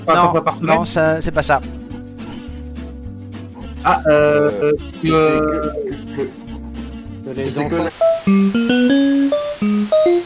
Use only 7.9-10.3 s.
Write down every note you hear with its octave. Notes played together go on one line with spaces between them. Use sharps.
E5
G3
A#3
B3
C#4
D5
G#3
D#5
F4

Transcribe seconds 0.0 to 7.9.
Pas tant de non, fois par semaine? non, ça, c'est pas ça. Ah, euh, euh, que c'est euh, que- que- les que